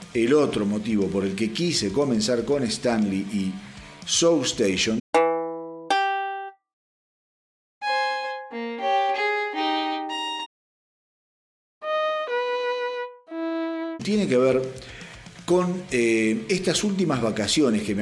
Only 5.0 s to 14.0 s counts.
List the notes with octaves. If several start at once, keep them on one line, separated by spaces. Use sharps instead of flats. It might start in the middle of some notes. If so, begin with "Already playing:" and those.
E3
G4
C5 G#5
A#3
G4 C#5
G#4
D#4 G4
A#5
D#5
B4
E4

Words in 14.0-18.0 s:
tiene que ver con eh, estas últimas vacaciones que me